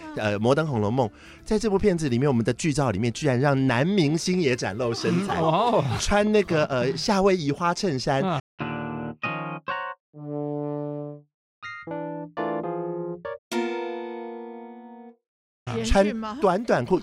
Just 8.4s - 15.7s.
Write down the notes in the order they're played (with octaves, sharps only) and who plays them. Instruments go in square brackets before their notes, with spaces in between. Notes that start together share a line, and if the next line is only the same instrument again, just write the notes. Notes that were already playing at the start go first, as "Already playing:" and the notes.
[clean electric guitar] D#2 A#2 D3 D4
D#3 F3 F#3 C4 C#4 D#5
C5 C#5 F#5 A#5
[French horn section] D3
[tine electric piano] D#6 F6 A#6 C7
E3 D4
E3 A3 D4 F4 A#4 D5
E3 F3 F4 G#4
A#4 C#5 D5
[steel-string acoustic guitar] A#3 B3 F4 A#4 A5